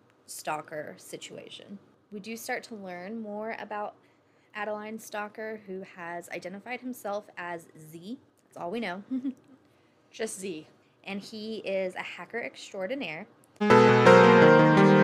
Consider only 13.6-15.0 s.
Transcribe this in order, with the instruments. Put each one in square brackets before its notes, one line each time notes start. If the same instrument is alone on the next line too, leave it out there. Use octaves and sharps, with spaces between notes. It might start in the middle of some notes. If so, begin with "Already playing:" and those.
Already playing: [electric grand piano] G#3
B2 A4 B4
B2
F#3 A#4 C5
A#3
D#3
D#3
G3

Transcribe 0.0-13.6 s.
stalker situation. We do start to learn more about Adeline's stalker, who has identified himself as Z. That's all we know. Just Z. and he is a hacker extraordinaire